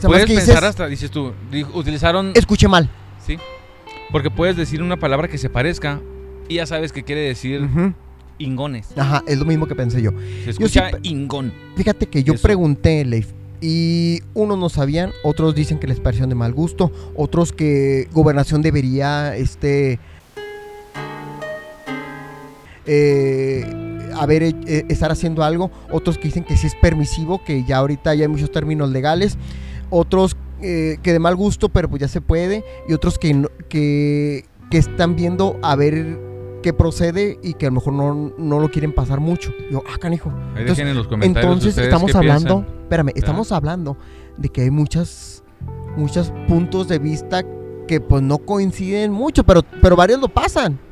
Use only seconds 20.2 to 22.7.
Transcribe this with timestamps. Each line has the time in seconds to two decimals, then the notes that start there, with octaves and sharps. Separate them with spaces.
20.37 G#4
20.94 D3 G#3 A#3 F#4 A4
21.42 D#5
21.86 D3 C4 C#4 G#4 D5